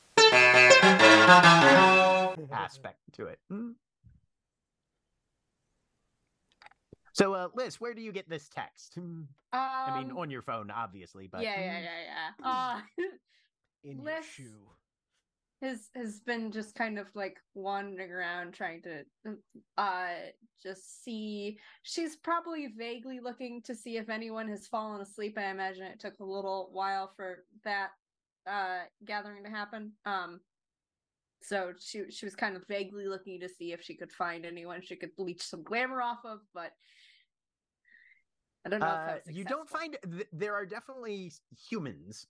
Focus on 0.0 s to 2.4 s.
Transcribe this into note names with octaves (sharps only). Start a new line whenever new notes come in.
A4
B2
B2
C5
F#3
G#2
F3
E3
C3
F#3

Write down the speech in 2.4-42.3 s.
aspect to it. Hmm. So, uh, Liss, where do you get this text? Um, I mean, on your phone, obviously, but yeah, yeah, hmm. yeah, yeah. Uh, in your Liss- shoe. Has has been just kind of like wandering around trying to uh just see. She's probably vaguely looking to see if anyone has fallen asleep. I imagine it took a little while for that uh gathering to happen. Um so she she was kind of vaguely looking to see if she could find anyone she could bleach some glamour off of but I don't know Uh, you don't find th- there are definitely humans